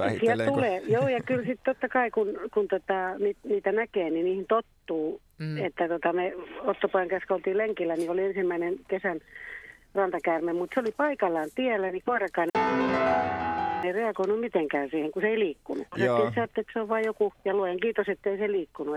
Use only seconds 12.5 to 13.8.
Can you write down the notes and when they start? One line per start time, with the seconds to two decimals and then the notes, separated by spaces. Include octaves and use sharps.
12.55 C2 A4
12.67 C3 B4
12.80 C5
12.88 C2
12.94 E5
13.06 E2 F#5
13.23 E2
13.40 E2
13.58 F#3 G5